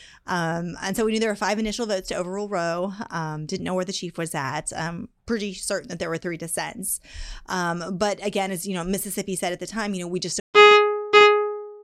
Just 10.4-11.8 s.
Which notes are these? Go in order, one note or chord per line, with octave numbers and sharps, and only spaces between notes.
G#4
G#4